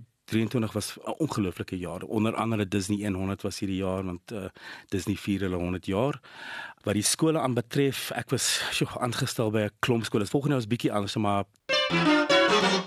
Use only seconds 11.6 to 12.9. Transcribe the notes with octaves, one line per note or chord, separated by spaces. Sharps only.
C5 D5
E2 E4
D4 F4
E4 F#4 C#5
G3 G#3 A#3
F2 F#3 A#3